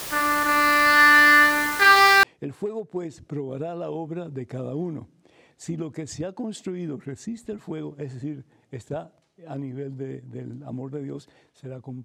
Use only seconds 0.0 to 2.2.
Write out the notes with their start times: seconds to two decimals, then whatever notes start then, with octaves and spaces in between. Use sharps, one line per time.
0.11 D4
0.45 D4
1.81 G4